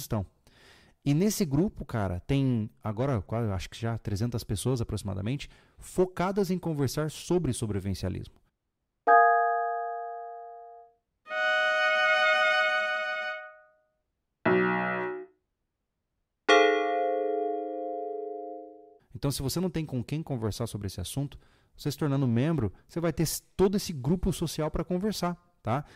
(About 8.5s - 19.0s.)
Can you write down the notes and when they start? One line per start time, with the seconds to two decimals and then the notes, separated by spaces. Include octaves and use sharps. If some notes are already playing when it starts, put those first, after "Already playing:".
9.07 A#4 F5 G#5 D#6 G6 G#6
11.31 D#5 F#5
14.45 B1
16.49 D#4 G#4 A4 C5 F5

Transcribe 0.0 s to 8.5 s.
estão. E nesse grupo, cara, tem agora acho que já 300 pessoas aproximadamente focadas em conversar sobre sobrevivencialismo.